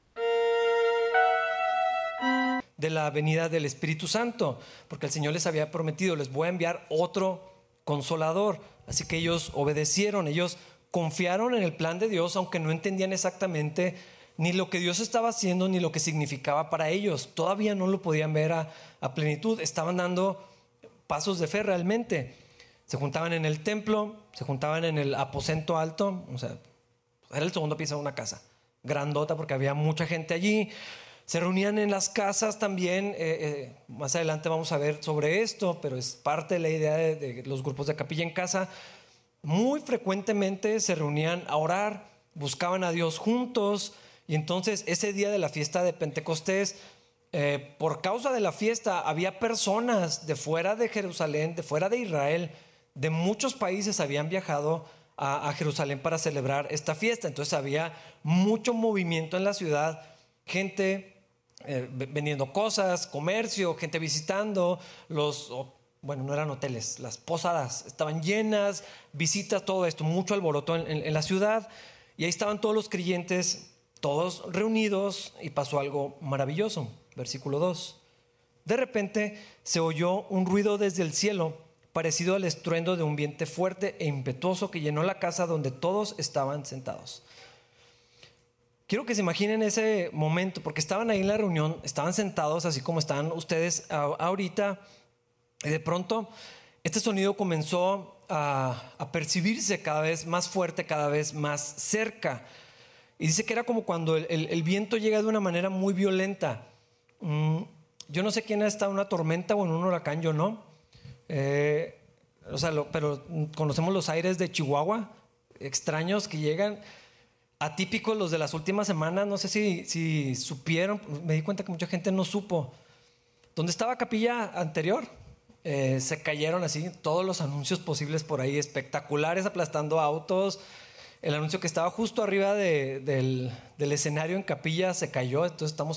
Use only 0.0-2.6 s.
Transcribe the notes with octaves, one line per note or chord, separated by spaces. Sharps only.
A#4 F5
E5 F#5
C4 B5